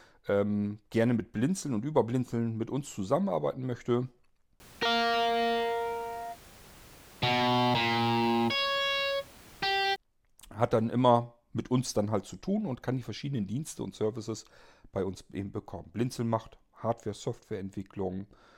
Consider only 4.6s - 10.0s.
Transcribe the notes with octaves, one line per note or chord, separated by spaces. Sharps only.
A#4 F5
B2
A#2
C#5
G4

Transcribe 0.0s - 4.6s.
ähm, gerne mit Blinzeln und über Blinzeln mit uns zusammenarbeiten möchte,